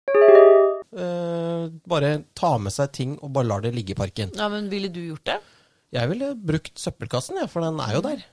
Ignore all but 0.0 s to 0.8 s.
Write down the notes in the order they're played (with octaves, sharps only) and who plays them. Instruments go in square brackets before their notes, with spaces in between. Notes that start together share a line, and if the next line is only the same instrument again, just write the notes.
[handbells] C#5
G#4
E5
G4
D#5